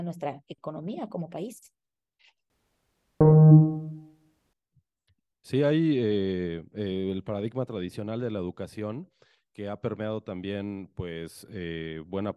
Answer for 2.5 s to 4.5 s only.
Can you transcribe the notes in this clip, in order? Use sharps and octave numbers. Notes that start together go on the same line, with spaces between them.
D#3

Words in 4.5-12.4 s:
Sí, hay eh, el paradigma tradicional de la educación que ha permeado también pues buena